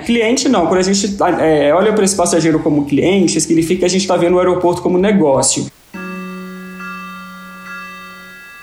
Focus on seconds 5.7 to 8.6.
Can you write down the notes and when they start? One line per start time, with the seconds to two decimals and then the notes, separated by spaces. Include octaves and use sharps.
5.94 F#3 D6 F6 G#6 B6 E7
6.79 D6 F6 G#6 B6 E7
7.66 D6 F6 G#6 B6 E7